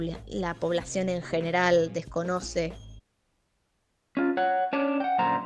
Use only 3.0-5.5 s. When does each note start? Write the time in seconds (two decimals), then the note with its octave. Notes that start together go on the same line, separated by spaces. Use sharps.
4.17 C#4 F4
4.37 C#5 F#5
4.73 C#4 D4 C#5 D5
5.00 F#5 G5
5.18 F#2 A#2 D3 C5 A#5